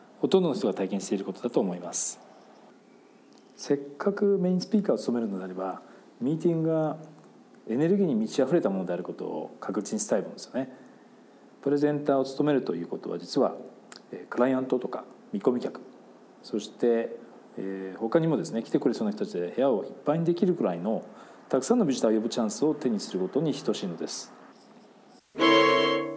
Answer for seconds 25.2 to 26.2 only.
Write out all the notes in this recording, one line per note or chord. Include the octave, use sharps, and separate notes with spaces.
D3 C4 E4 A#4 C#5 C6